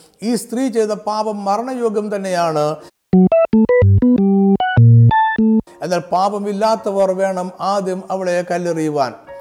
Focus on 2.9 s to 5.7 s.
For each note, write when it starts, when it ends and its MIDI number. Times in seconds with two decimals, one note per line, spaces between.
3.13 3.27 54
3.32 3.45 76
3.53 3.65 57
3.69 3.82 71
3.82 3.98 43
4.02 4.16 59
4.18 4.55 55
4.60 4.77 78
4.77 5.09 46
5.11 5.36 81
5.38 5.59 57